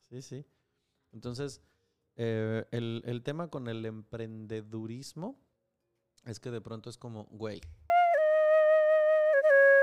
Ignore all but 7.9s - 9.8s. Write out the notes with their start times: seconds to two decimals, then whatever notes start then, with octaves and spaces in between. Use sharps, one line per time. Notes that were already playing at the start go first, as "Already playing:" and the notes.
Already playing: F5
8.14 C#5
8.18 D#5
9.34 C#5
9.43 D#5
9.50 C#5